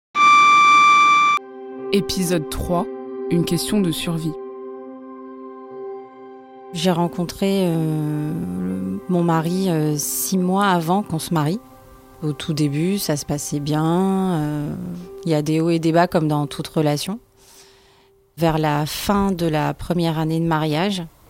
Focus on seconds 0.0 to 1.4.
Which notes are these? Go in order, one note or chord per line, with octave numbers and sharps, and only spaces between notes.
D6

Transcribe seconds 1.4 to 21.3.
Épisode 3. Une question de survie. J'ai rencontré euh, mon mari euh, six mois avant qu'on se marie. Au tout début, ça se passait bien. euh, Il y a des hauts et des bas comme dans toute relation. Vers la fin de la première année de mariage,